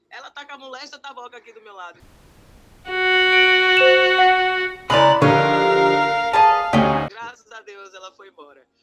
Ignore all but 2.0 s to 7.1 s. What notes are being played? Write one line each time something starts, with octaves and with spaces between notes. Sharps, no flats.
F#4
D7
C5 E7
F#5
C#3 G#3 E4 B4 D5 A#5 B5 F#6
D3 F3 D#4 G4 A#4 C#5 F5
G#4 B4 D#5 F5 A5
D2 C#4 D#4 G4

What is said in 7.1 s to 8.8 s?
Graças a Deus ela foi embora.